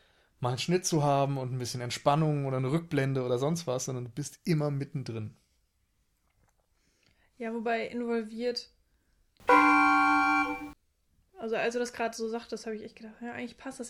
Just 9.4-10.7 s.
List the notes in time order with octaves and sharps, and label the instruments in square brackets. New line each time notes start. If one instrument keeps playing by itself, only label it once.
[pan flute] D4 [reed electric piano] B4 C6 [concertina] G5 C#6 F6